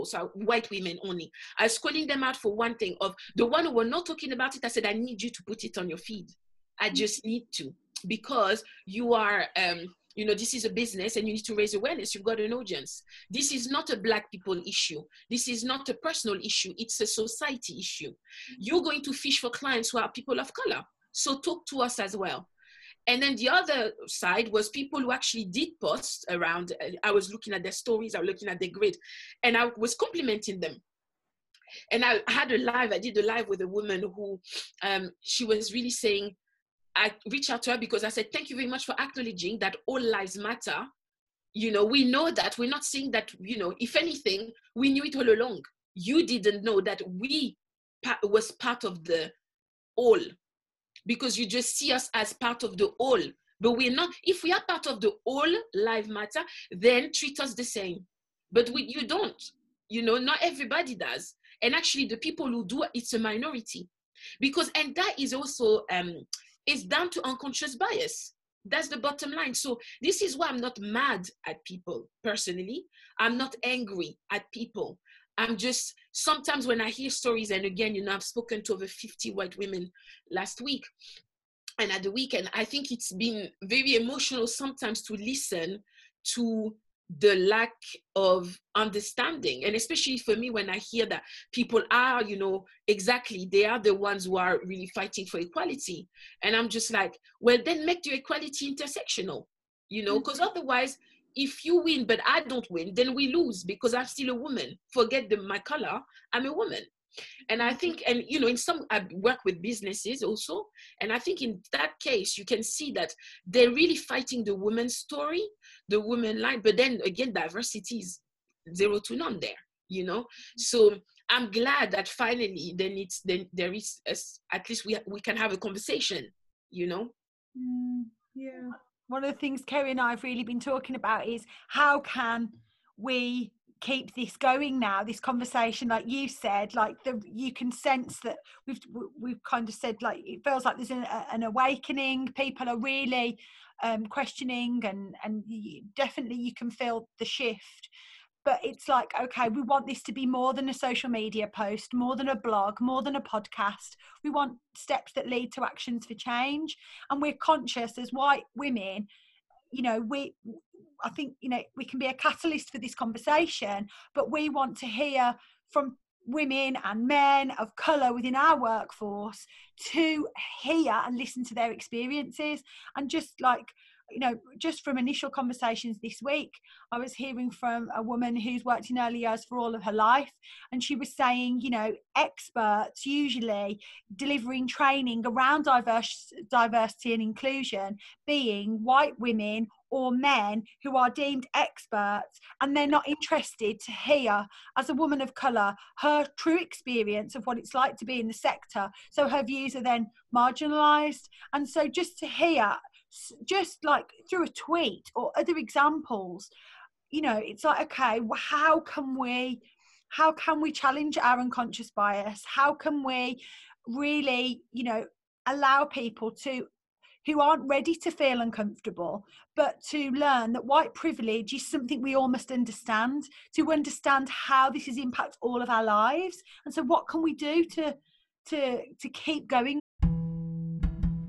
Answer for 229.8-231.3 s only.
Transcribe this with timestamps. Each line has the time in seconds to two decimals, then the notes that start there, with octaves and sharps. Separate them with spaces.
230.02 E3
230.83 E3
231.03 E3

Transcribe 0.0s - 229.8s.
so white women only, I was calling them out for one thing. Of the one who were not talking about it, I said, I need you to put it on your feed. I mm. just need to because you are. Um, you know this is a business and you need to raise awareness you've got an audience this is not a black people issue this is not a personal issue it's a society issue you're going to fish for clients who are people of color so talk to us as well. And then the other side was people who actually did post around. Uh, I was looking at their stories, I was looking at their grid, and I was complimenting them. And I had a live, I did a live with a woman who um, she was really saying, I reached out to her because I said, Thank you very much for acknowledging that all lives matter. You know, we know that. We're not saying that, you know, if anything, we knew it all along. You didn't know that we pa- was part of the all because you just see us as part of the all. But we're not, if we are part of the all life matter, then treat us the same. But we, you don't, you know, not everybody does. And actually, the people who do, it's a minority. Because, and that is also, um, it's down to unconscious bias. That's the bottom line. So, this is why I'm not mad at people personally. I'm not angry at people. I'm just sometimes when I hear stories, and again, you know, I've spoken to over 50 white women last week and at the weekend, I think it's been very emotional sometimes to listen to the lack of understanding and especially for me when i hear that people are you know exactly they are the ones who are really fighting for equality and i'm just like well then make the equality intersectional you know because mm-hmm. otherwise if you win but I don't win, then we lose because I'm still a woman. Forget the, my color, I'm a woman. And I think, and you know, in some, I work with businesses also. And I think in that case, you can see that they're really fighting the woman's story, the woman line. But then again, diversity is zero to none there, you know? So I'm glad that finally then it's, then there is, a, at least we, we can have a conversation, you know? Mm, yeah. One of the things Kerry and I have really been talking about is how can we keep this going now this conversation like you said like the you can sense that we've we've kind of said like it feels like there's an, an awakening people are really um questioning and and you, definitely you can feel the shift. But it's like okay we want this to be more than a social media post more than a blog more than a podcast. We want steps that lead to actions for change. And we're conscious as white women you know we i think you know we can be a catalyst for this conversation but we want to hear from women and men of color within our workforce to hear and listen to their experiences and just like you know, just from initial conversations this week, I was hearing from a woman who's worked in early years for all of her life, and she was saying, you know, experts usually delivering training around diverse, diversity and inclusion being white women or men who are deemed experts and they're not interested to hear as a woman of color her true experience of what it's like to be in the sector. So her views are then marginalized and so just to hear just like through a tweet or other examples you know it's like okay how can we how can we challenge our unconscious bias? How can we really you know allow people to who aren't ready to feel uncomfortable but to learn that white privilege is something we all must understand to understand how this has impacted all of our lives. And so what can we do to to to keep going